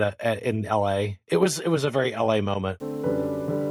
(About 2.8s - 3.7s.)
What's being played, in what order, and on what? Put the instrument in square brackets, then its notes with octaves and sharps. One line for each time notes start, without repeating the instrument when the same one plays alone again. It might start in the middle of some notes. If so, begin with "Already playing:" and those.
Already playing: [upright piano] D3 A3 C4
F#2 D3 G3 D4 B4
D3 G3